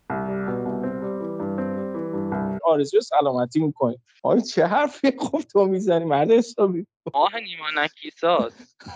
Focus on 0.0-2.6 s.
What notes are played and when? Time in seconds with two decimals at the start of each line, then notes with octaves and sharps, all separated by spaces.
0.10 C2
0.28 G3
0.47 B2
0.65 C2
0.83 C4
1.02 G3
1.20 E3
1.40 G2
1.58 C4
1.77 G3
1.94 E3
2.13 G2
2.32 C2